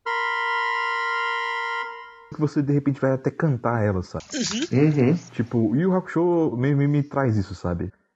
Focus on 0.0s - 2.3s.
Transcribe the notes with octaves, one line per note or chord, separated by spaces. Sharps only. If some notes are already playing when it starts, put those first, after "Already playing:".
A#4 B5 C6 F6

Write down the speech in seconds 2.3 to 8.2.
que você de repente vai até cantar ela, sabe? Uhum. Tipo, o Yu Hakusho me, me, me traz isso, sabe?